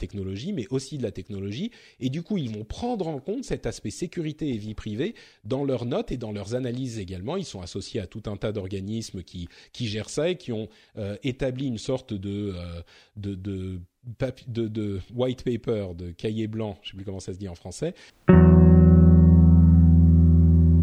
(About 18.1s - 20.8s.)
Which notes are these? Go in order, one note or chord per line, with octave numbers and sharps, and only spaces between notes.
E2 F#3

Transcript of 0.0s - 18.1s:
technologie, mais aussi de la technologie, et du coup ils vont prendre en compte cet aspect sécurité et vie privée dans leurs notes et dans leurs analyses également. Ils sont associés à tout un tas d'organismes qui qui gèrent ça et qui ont euh, établi une sorte de, de, de de, de, white paper, de cahier blanc, je sais plus comment ça se dit en français,